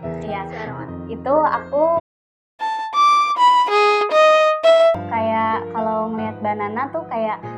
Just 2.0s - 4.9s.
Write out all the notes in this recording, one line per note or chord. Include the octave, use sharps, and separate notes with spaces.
A5
D6
B5
G#4
D#5
E5